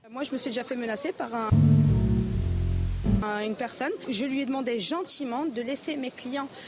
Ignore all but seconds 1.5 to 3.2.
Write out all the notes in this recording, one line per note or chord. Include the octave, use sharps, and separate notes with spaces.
G#2 D3 A3 A#3
B1 A2 F#3
F1
G#1 A2 G3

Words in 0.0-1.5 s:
Moi, je me suis déjà fait menacer par